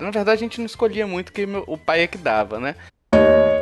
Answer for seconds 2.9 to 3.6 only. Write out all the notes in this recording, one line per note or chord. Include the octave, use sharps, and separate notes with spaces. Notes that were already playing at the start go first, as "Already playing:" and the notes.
D#2 C#5 D#5